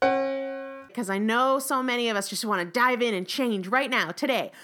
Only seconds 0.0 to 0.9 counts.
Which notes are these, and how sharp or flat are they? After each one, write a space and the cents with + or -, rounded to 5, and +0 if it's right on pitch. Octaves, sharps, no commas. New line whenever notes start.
C#4 -45 F#5 +25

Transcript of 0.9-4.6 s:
Because i know so many of us just want to dive in and change right now today.